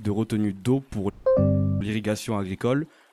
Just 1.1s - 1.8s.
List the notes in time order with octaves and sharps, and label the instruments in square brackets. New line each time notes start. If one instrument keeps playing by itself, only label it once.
[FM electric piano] C5
G2 D3 G3 C4 D5